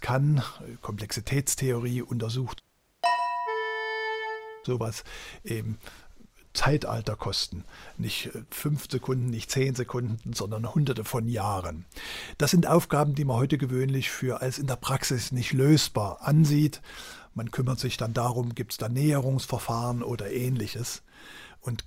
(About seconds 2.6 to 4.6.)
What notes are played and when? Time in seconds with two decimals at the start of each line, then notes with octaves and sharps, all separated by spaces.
3.04 F5 B5
3.48 A4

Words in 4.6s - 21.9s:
sowas eben, Zeitalter kosten. Nicht fünf Sekunden, nicht zehn Sekunden, sondern hunderte von Jahren. Das sind Aufgaben, die man heute gewöhnlich für als in der Praxis nicht lösbar ansieht. Man kümmert sich dann darum, gibt es da Näherungsverfahren oder ähnliches. Und